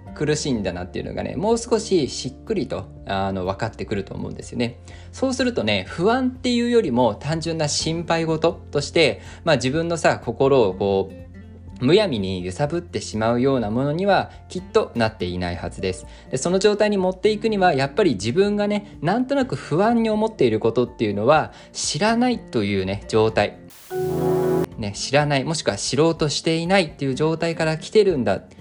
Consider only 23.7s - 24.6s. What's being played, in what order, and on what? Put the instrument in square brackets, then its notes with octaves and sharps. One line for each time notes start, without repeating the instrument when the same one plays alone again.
[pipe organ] E2 C#3 E3 [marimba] F#4 F#5
[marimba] F#4 F#5
F#4